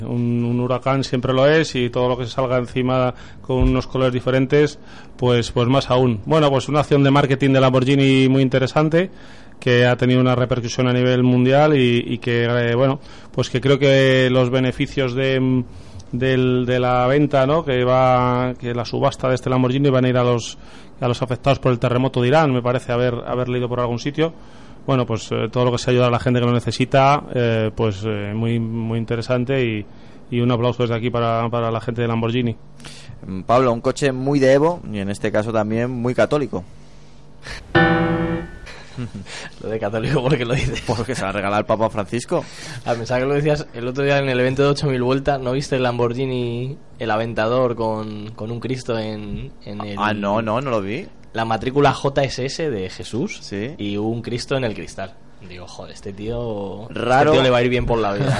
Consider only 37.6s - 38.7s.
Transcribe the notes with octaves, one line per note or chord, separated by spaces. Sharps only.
A#1 E3 G5 F#6 A6